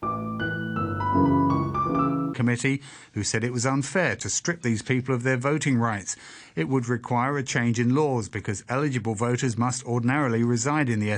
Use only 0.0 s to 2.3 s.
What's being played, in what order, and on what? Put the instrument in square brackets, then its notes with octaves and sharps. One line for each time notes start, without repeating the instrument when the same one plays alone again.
[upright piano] A1 D6
A2 E3 F#6
G1 E6
B5
F#2 C#3 E3
B5
C#2 C#6
D6
C#3 E3
D6
E6